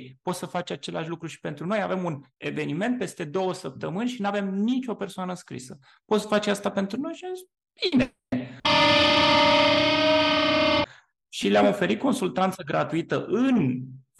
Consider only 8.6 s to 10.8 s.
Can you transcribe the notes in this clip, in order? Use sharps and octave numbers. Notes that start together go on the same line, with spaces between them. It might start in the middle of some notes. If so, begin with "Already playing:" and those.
D4 D#4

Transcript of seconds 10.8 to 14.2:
Și le-am oferit consultanță gratuită în